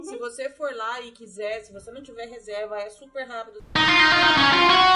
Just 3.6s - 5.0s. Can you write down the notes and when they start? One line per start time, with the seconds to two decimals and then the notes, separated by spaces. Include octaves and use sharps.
3.76 D#4
3.88 F4
3.99 D#4
4.12 F4
4.23 D#4
4.38 C#4
4.53 F4
4.70 F#4